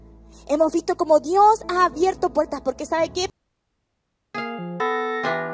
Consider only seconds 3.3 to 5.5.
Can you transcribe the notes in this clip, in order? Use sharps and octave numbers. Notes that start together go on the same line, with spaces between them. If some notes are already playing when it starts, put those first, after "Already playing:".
A#3 G#4 F5
F3
B3 A4 A#6
E3 D4 F4 G4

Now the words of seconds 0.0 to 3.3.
Hemos visto cómo Dios ha abierto puertas. Porque ¿sabe qué?